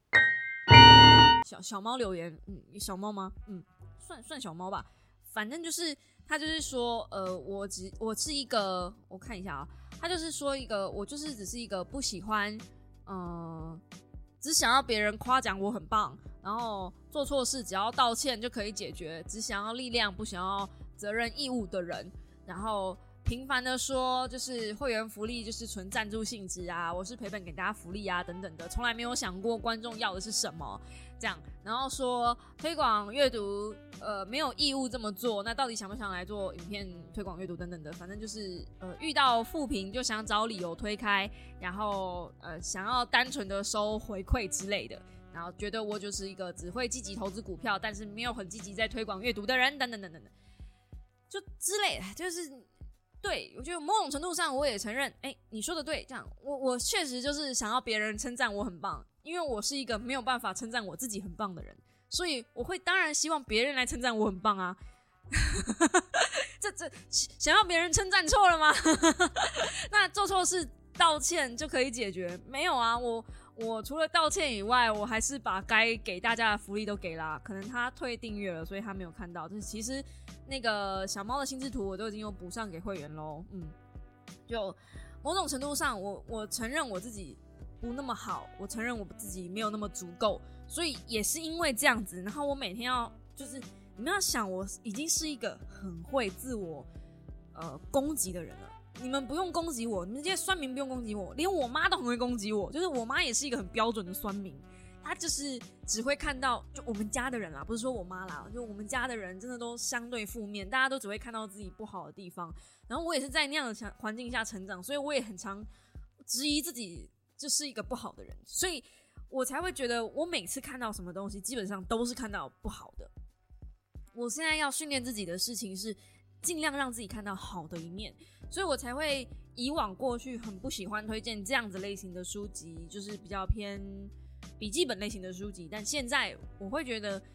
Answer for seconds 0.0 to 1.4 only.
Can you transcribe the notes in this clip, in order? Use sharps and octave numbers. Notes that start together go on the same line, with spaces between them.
G6 A#6 C7
D1 A#5 F#6 C7 D7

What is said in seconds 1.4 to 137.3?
小小猫留言，嗯，小猫吗？嗯，算算小猫吧，反正就是。他就是说，呃，我只我是一个，我看一下啊，他就是说一个，我就是只是一个不喜欢，嗯，只想要别人夸奖我很棒，然后做错事只要道歉就可以解决，只想要力量不想要责任义务的人，然后。频繁的说，就是会员福利就是纯赞助性质啊，我是赔本给大家福利啊，等等的，从来没有想过观众要的是什么，这样，然后说推广阅读，呃，没有义务这么做，那到底想不想来做影片推广阅读等等的，反正就是呃遇到负评就想找理由推开，然后呃想要单纯的收回馈之类的，然后觉得我就是一个只会积极投资股票，但是没有很积极在推广阅读的人，等等等等等，就之类的，就是。对，我觉得某种程度上我也承认，哎，你说的对，这样我我确实就是想要别人称赞我很棒，因为我是一个没有办法称赞我自己很棒的人，所以我会当然希望别人来称赞我很棒啊。这这想要别人称赞错了吗？那做错事道歉就可以解决？没有啊，我。我除了道歉以外，我还是把该给大家的福利都给了。可能他退订阅了，所以他没有看到。就是其实那个小猫的心智图，我都已经有补上给会员喽。嗯，就某种程度上，我我承认我自己不那么好，我承认我自己没有那么足够。所以也是因为这样子，然后我每天要就是你们要想，我已经是一个很会自我呃攻击的人了。你们不用攻击我，你们这些酸民不用攻击我，连我妈都很会攻击我。就是我妈也是一个很标准的酸民，她就是只会看到就我们家的人啦，不是说我妈啦，就我们家的人真的都相对负面，大家都只会看到自己不好的地方。然后我也是在那样的环环境下成长，所以我也很常质疑自己就是一个不好的人，所以我才会觉得我每次看到什么东西，基本上都是看到不好的。我现在要训练自己的事情是。尽量让自己看到好的一面，所以我才会以往过去很不喜欢推荐这样子类型的书籍，就是比较偏笔记本类型的书籍。但现在我会觉得